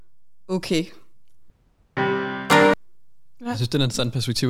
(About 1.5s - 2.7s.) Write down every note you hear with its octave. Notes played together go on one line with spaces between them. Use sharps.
C3 G3
G2 A#3 C4 D4 A#4 D6